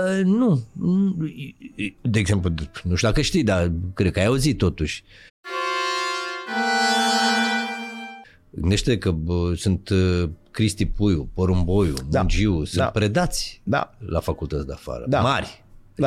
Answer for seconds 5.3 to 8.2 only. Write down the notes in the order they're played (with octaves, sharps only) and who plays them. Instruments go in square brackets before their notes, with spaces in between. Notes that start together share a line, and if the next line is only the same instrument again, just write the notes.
[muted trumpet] F4 [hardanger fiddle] F#4 C5
[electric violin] A3 A#3 [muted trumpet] B4 [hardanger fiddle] G5